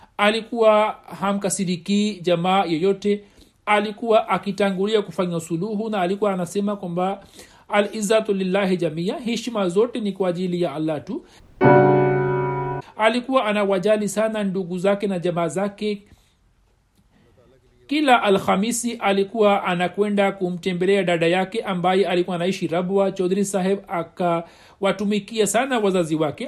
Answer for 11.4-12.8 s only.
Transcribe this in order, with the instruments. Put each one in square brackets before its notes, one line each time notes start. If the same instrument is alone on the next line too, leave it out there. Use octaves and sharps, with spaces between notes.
[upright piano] C#3 G3 D4 F#4